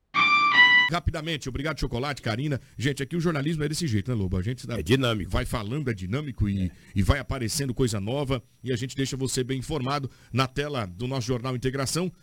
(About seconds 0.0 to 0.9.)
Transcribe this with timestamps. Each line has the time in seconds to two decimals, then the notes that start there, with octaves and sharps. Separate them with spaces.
0.15 D6
0.54 B5